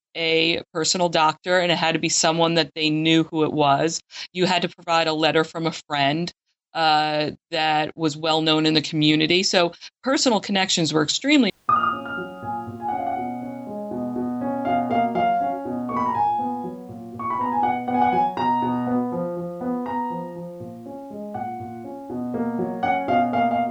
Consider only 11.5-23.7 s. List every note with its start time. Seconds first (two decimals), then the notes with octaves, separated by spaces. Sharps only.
11.68 A#2 D#6
11.76 F6
11.83 D#6
11.92 C#4
12.05 F6
12.17 F#3
12.42 A#2 G#5
12.67 A#2
12.80 G#5
12.88 F#5
12.92 C#4
12.98 F5
13.07 F#5
13.16 B2
13.42 C#4
13.67 G#3
13.91 B2
14.16 B2
14.41 C#4
14.65 B2 F5
14.90 A#3 F5
15.15 F#3 F5
15.41 C#4
15.65 B2
15.89 A#3 C#6
15.97 B5
16.06 A#5
16.15 A#2 G#5
16.39 B3
16.64 F#3
16.89 A#2
17.14 A#2
17.19 C#6
17.30 B5
17.39 B3 A#5
17.52 G#5
17.62 B2 F#5
17.87 B3 F#5
17.94 G#5
18.01 F#5
18.12 F#3 G#5
18.37 B2 A#5
18.62 B2
18.87 B3
19.12 F3
19.37 F3
19.61 B3
19.86 B3 A#5
20.10 F3
20.36 F3
20.60 A#2
20.86 C#4
21.10 G#3
21.34 A#2 F#5
21.60 A#2
21.84 C#4
22.09 B2
22.34 A#3
22.58 F#3
22.83 C#4 F#5
23.08 B2 F5
23.33 A#3 F5
23.51 F5